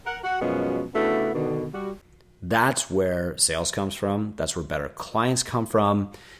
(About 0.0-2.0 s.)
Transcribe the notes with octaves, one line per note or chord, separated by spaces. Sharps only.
A#4 F#5
F#4 F#5
F#2 B2 F3 G#3 C#4 F#4
C#3 A3 B3 D4 E4 F#4
B2 D3 D#3
G3 F#4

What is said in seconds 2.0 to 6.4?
That's where sales comes from. That's where better clients come from.